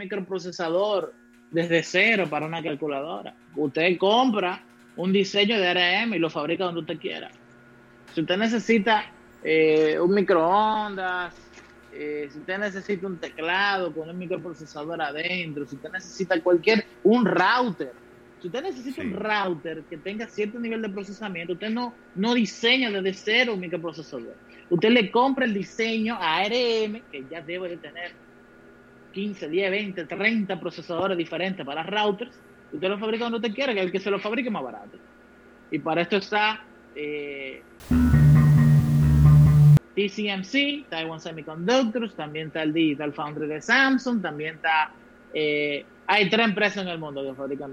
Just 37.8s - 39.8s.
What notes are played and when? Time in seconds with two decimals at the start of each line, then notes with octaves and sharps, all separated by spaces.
37.91 D2 B3
38.13 D3 A#3
38.35 D3 A#3
38.57 D3 A#3
38.79 D3
39.02 D2
39.24 D3
39.46 D3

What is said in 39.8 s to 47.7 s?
TCMC, Taiwan Semiconductors, también está el Digital Foundry de Samsung, también está... Eh, hay tres empresas en el mundo que fabrican